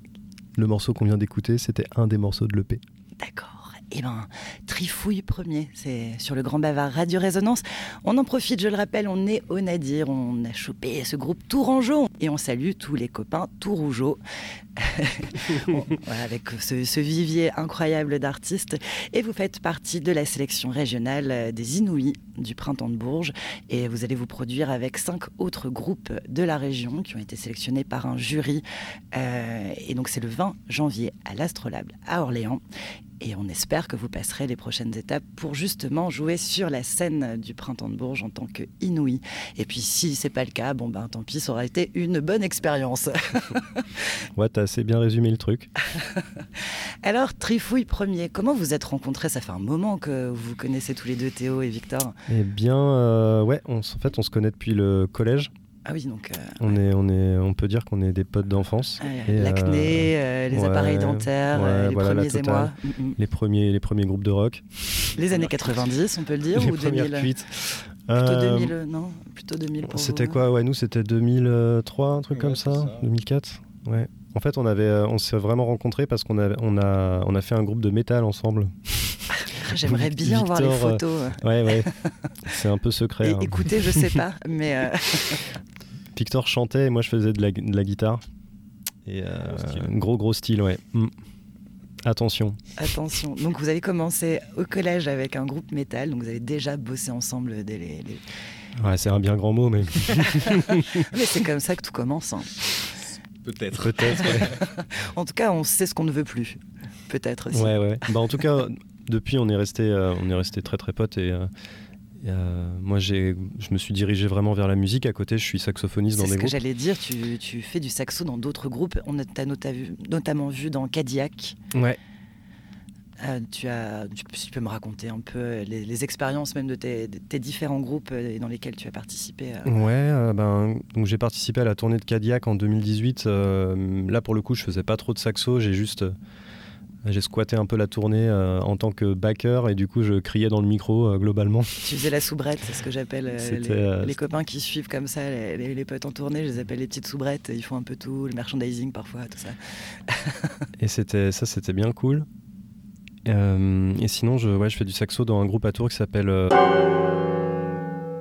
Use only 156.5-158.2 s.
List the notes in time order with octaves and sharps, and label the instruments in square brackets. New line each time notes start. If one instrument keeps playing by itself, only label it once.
[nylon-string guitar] F#2 [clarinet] E3 [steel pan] G4 F#5 C6 [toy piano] C#5 D6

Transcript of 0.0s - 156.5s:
Le morceau qu'on vient d'écouter, c'était un des morceaux de l'EP. D'accord. Eh ben, Trifouille premier, c'est sur le Grand Bavard Radio Résonance. On en profite, je le rappelle, on est au Nadir, on a chopé ce groupe Tourangeau et on salue tous les copains Tourougeau avec ce, vivier incroyable d'artistes. Et vous faites partie de la sélection régionale des Inouïs du Printemps de Bourges et vous allez vous produire avec cinq autres groupes de la région qui ont été sélectionnés par un jury. Euh, et donc c'est le 20 janvier à l'Astrolabe à Orléans. Et on espère que vous passerez les prochaines étapes pour justement jouer sur la scène du Printemps de Bourges en tant que Inouï. Et puis si c'est pas le cas, bon ben tant pis, ça aura été une bonne expérience. ouais, t'as assez bien résumé le truc. Alors, Trifouille premier, comment vous êtes rencontrés? Ça fait un moment que vous connaissez tous les deux Théo et Victor. Eh bien, euh, ouais, en fait, on se connaît depuis le collège. Ah oui, donc. Euh, on, est, on, est, on peut dire qu'on est des potes d'enfance. Ah, l'acné, euh, les appareils dentaires, les premiers émois. Mm, mm. Les, premiers, les premiers groupes de rock. Les années 90, on peut le dire, les ou 2000 cuites. Plutôt 2000, non Plutôt 2000 pour C'était quoi? Ouais, nous, c'était 2003, un truc comme ça, 2004 Ouais. En fait, on, avait, on s'est vraiment rencontrés parce qu'on a, on a, on a fait un groupe de métal ensemble. J'aimerais bien voir les photos. ouais, ouais. C'est un peu secret. Hein. Écoutez, je sais pas, mais. Victor chantait et moi je faisais de la, guitare. Et euh, gros, gros style, ouais. Mm. Attention. Attention. Donc vous avez commencé au collège avec un groupe métal, donc vous avez déjà bossé ensemble dès les. Ouais, c'est un bien grand mot, mais. mais c'est comme ça que tout commence. Hein. Peut-être. Peut-être, en tout cas, on sait ce qu'on ne veut plus. Peut-être aussi. Ouais, ouais. Bah, en tout cas, depuis, on est resté, euh, on est resté très très potes et. Euh, euh, moi, je me suis dirigé vraiment vers la musique. À côté, je suis saxophoniste dans des groupes. C'est ce que j'allais dire. Tu, tu, fais du saxo dans d'autres groupes. On t'a notamment vu dans Cadillac. Ouais. Euh, tu, as, tu, peux me raconter un peu les, expériences même de tes, différents groupes dans lesquels tu as participé Ouais, ben, j'ai participé à la tournée de Cadillac en 2018. là, pour le coup, je faisais pas trop de saxo. J'ai juste j'ai squatté un peu la tournée euh, en tant que backer et du coup je criais dans le micro euh, globalement. Tu faisais la soubrette, c'est ce que j'appelle euh, les, copains qui suivent comme ça, les, potes en tournée, je les appelle les petites soubrettes. Ils font un peu tout, le merchandising parfois, tout ça. et c'était ça, c'était bien cool. et sinon, je, ouais, je fais du saxo dans un groupe à Tours qui s'appelle